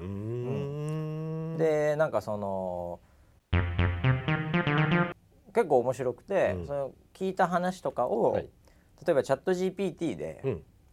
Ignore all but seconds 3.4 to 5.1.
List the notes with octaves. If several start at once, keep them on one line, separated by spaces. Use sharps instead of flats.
F2
F2
C3
D#3
F3
D3
D#3
F3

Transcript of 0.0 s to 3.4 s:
うーん。でなんかその